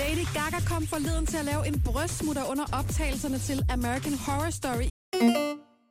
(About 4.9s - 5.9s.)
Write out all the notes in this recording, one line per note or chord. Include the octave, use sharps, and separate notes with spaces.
F#4
A#3
F4
D4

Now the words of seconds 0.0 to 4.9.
Lady Gaga kom forleden til at lave en brystmutter under optagelserne til American Horror Story